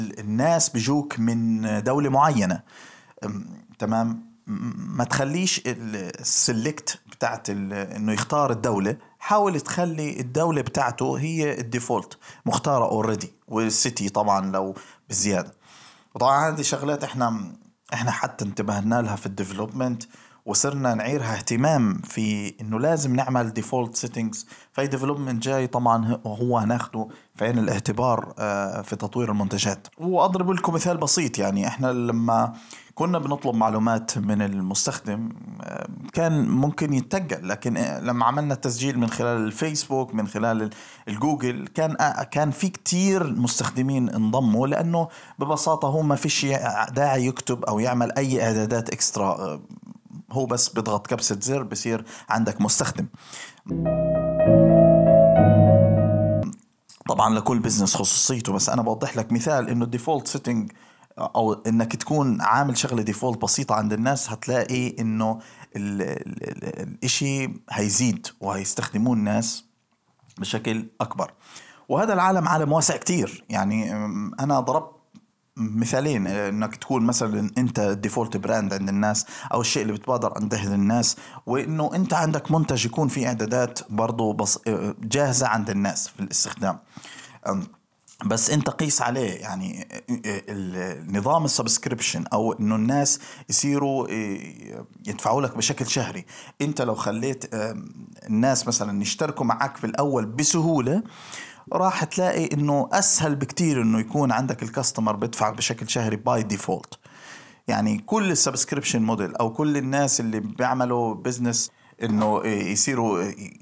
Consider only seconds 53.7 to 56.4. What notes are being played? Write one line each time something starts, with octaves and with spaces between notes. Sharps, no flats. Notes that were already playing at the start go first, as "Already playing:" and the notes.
Already playing: C2 C3 E3
D#5
D#5
D#5
A1 A2 E3 A3 C4 C#5
E5
D#5
C#5 E5
G#1 G#2 E3 A3 D#5 F#5
C#5
D#5